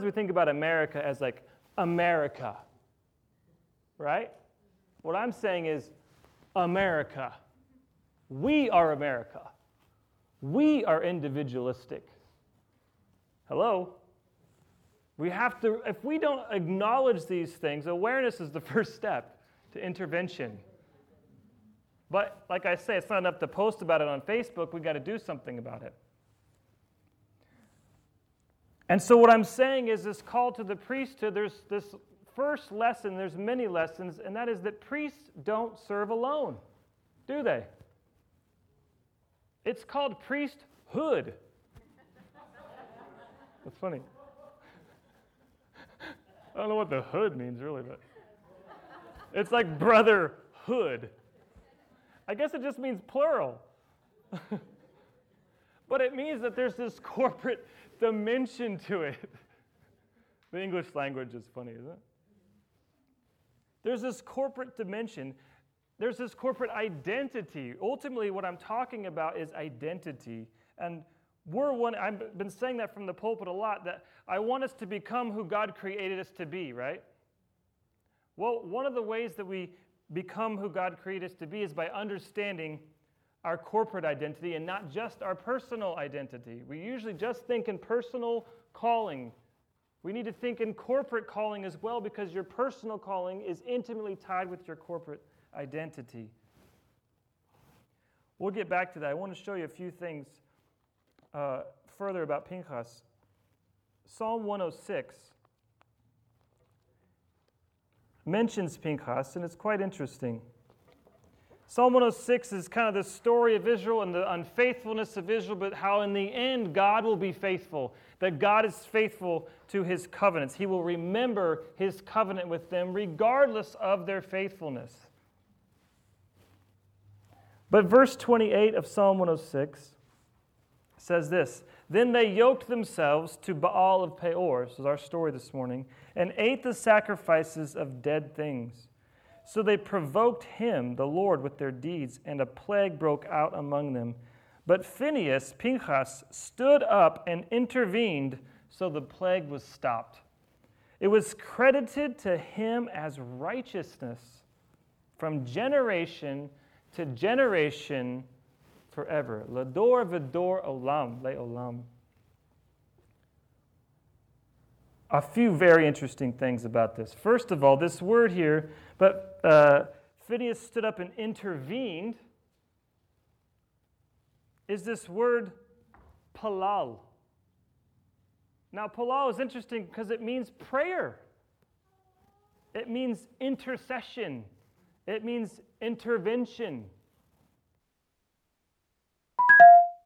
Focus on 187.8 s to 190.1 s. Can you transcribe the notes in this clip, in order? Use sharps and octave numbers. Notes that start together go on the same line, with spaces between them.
B5
G#6
F5